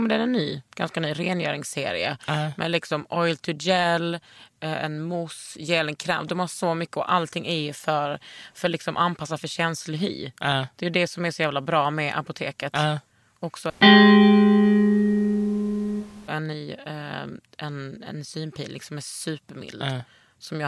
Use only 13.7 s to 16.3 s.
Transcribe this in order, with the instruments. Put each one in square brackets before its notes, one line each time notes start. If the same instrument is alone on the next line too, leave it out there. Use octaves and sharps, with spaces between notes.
[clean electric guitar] G#3 G4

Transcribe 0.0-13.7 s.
men den är ny, ganska ny rengöringsserie. Ja. Med liksom oil to gel, eh, en mousse, gel, en kräm. De har så mycket och allting är för, för liksom anpassat för känslig hy. Ja. Det är det som är så jävla bra med apoteket. Ja. Också